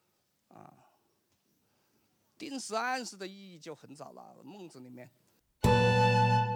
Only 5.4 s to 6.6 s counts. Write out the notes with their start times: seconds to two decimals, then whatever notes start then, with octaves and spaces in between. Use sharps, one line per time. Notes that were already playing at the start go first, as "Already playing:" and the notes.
5.64 A#2 F#3 G3 B4 A5 F#6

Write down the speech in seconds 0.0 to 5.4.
啊，定时按时的意义就很早了，《孟子》里面，